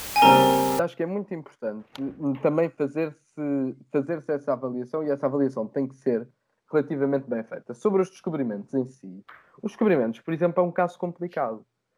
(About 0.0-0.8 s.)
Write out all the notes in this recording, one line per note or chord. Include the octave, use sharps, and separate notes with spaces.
G#5
C#3 G3 C4 A#4 A#5